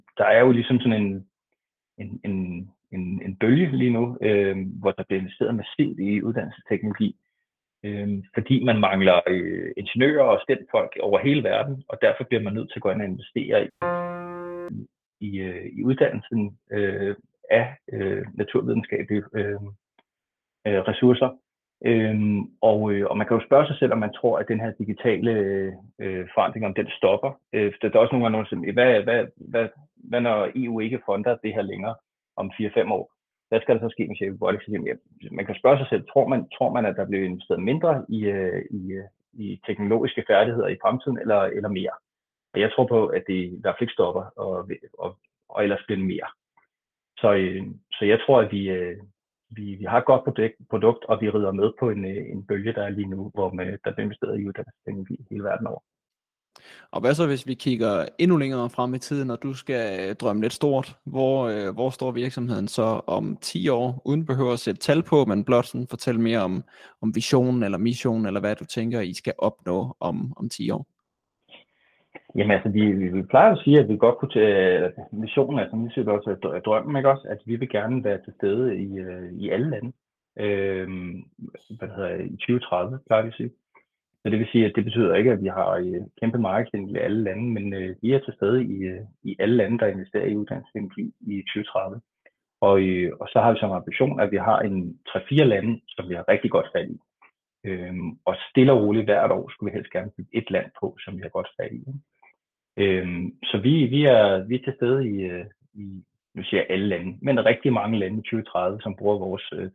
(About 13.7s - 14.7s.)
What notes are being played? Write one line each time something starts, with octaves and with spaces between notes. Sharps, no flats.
F3 F4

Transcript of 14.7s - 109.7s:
i, i, øh, i uddannelsen øh, af øh, naturvidenskabelige øh, øh, ressourcer. Øhm, og, øh, og man kan jo spørge sig selv, om man tror, at den her digitale øh, forandring, om den stopper. Øh, der er også nogle gange, der hvad, hvad, hvad, hvad når EU ikke fonder det her længere om 4-5 år? Hvad skal der så ske med Shape Robotics? Man kan spørge sig selv, tror man, tror man at der bliver investeret mindre i, øh, i, øh, i teknologiske færdigheder i fremtiden, eller, eller mere? Og jeg tror på, at det i hvert fald ikke stopper, og, og, og ellers bliver det mere. Så, øh, så jeg tror, at vi, øh, vi, vi har et godt produkt, produkt, og vi rider med på en, øh, en bølge, der er lige nu, hvor med, der bliver investeret i uddannelsesteknologi hele verden over. Og hvad så, hvis vi kigger endnu længere frem i tiden, og du skal øh, drømme lidt stort? Hvor, øh, hvor står virksomheden så om 10 år, uden behøver at sætte tal på, men blot sådan fortælle mere om, om visionen eller missionen, eller hvad du tænker, I skal opnå om, om 10 år? Jamen altså, vi, vi, vi plejer at sige, at vi godt kunne tage øh, missionen, altså vi siger også at drømmen, ikke også? At vi vil gerne være til stede i, øh, i alle lande. Øh, hvad det hedder, i 2030, plejer vi at sige. Så det vil sige, at det betyder ikke, at vi har øh, kæmpe marketing i alle lande, men øh, vi er til stede i, i alle lande, der investerer i uddannelse i 2030. Og, øh, og så har vi som ambition, at vi har en 3-4 lande, som vi har rigtig godt fat i. Øhm, og stille og roligt hvert år skulle vi helst gerne bygge et land på, som vi har godt fat i. Øhm, så vi, vi, er, vi er til stede i, øh, i nu siger jeg alle lande, men rigtig mange lande i 2030, som bruger vores øh,